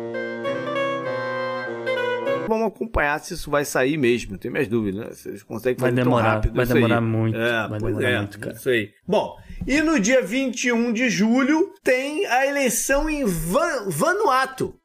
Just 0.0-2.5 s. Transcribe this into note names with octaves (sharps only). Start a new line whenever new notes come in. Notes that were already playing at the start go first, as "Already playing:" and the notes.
Already playing: A#2
C5
C3 E3 C#5
C5
D5
C#5
B2 C5
A#2
C5
B4
C3 E3 C#5